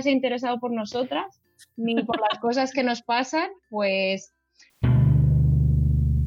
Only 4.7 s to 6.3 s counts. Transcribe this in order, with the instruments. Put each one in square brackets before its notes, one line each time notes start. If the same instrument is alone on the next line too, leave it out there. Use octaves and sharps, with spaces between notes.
[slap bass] D2 B2 D3 G#3